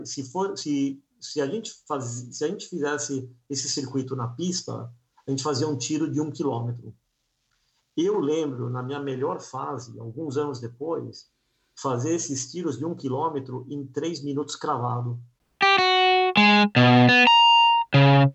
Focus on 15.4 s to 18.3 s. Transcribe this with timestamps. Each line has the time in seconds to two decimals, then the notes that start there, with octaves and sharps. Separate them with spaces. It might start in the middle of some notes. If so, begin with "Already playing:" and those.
15.62 G4
15.78 F#4
16.37 G#3
16.76 B2
17.09 B3
17.27 A#5
17.94 C#3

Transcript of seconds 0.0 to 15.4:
Se for, se se a gente faz, se a gente fizesse esse circuito na pista, a gente fazia um tiro de um quilômetro. Eu lembro na minha melhor fase, alguns anos depois, fazer esses tiros de um quilômetro em três minutos cravado.